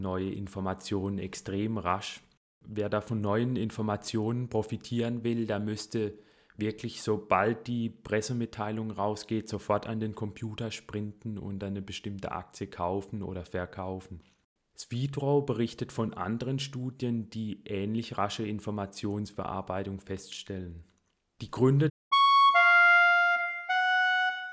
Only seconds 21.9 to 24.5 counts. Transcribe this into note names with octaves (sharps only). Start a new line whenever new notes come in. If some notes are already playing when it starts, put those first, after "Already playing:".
C#6
F5
F#5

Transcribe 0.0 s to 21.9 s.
neue Informationen extrem rasch. Wer da von neuen Informationen profitieren will, der müsste wirklich, sobald die Pressemitteilung rausgeht, sofort an den Computer sprinten und eine bestimmte Aktie kaufen oder verkaufen. Zwiedrow berichtet von anderen Studien, die ähnlich rasche Informationsverarbeitung feststellen. Die Gründe